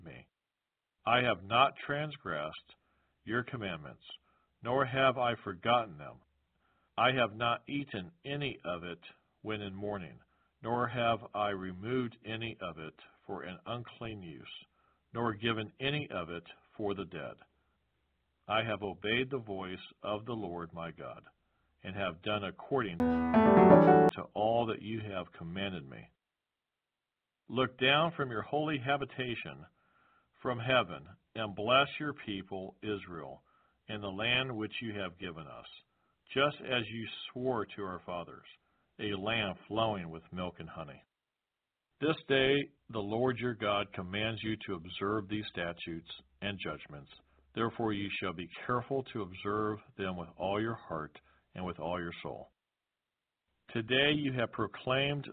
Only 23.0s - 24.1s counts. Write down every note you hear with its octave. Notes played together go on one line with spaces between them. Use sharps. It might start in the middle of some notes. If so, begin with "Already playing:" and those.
Already playing: E2 B3
A3
G3
F#3
E3 G3 A3 D4 A4 C#5
F#4